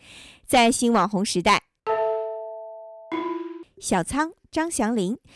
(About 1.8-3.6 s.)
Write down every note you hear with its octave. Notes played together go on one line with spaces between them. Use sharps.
A4 E5 A5
E4 F4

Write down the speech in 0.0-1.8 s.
在新网红时代，